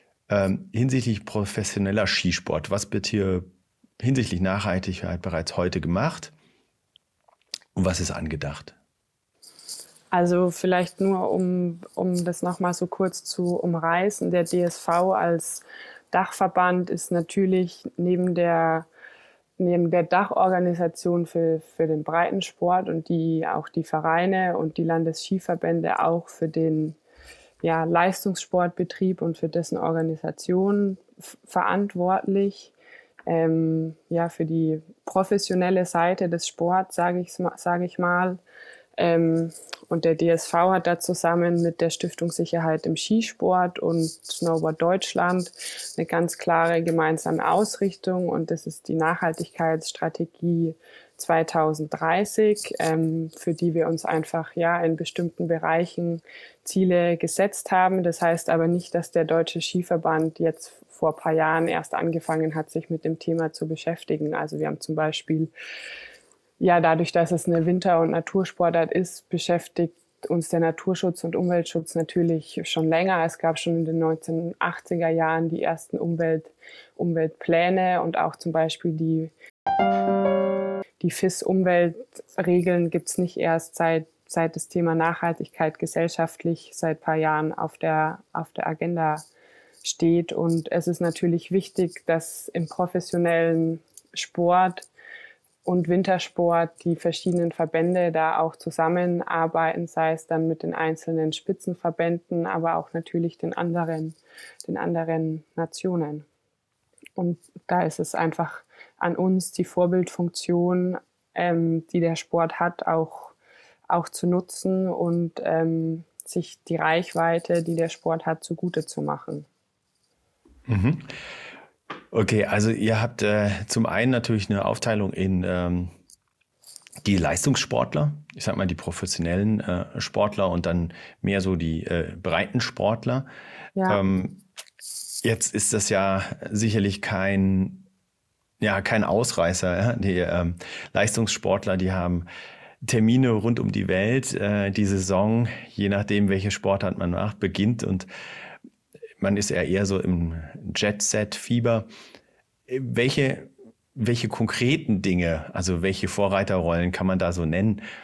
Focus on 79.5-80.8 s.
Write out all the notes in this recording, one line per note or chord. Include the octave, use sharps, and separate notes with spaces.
G5
G3 F5
G3
C#5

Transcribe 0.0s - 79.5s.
ähm, hinsichtlich professioneller Skisport. Was wird hier hinsichtlich Nachhaltigkeit bereits heute gemacht? Und was ist angedacht? Also vielleicht nur, um, um das nochmal so kurz zu umreißen. Der DSV als Dachverband ist natürlich neben der, neben der Dachorganisation für, für den Breitensport und die, auch die Vereine und die Landesskiverbände auch für den ja, Leistungssportbetrieb und für dessen Organisation verantwortlich. Ähm, ja, für die professionelle Seite des Sports, sage ich, sag ich mal. Ähm, und der DSV hat da zusammen mit der Stiftung Sicherheit im Skisport und Snowboard Deutschland eine ganz klare gemeinsame Ausrichtung und das ist die Nachhaltigkeitsstrategie 2030, ähm, für die wir uns einfach ja in bestimmten Bereichen Ziele gesetzt haben. Das heißt aber nicht, dass der Deutsche Skiverband jetzt vor ein paar Jahren erst angefangen hat, sich mit dem Thema zu beschäftigen. Also wir haben zum Beispiel ja, dadurch, dass es eine Winter- und Natursportart ist, beschäftigt uns der Naturschutz und Umweltschutz natürlich schon länger. Es gab schon in den 1980er Jahren die ersten Umwelt, Umweltpläne und auch zum Beispiel die,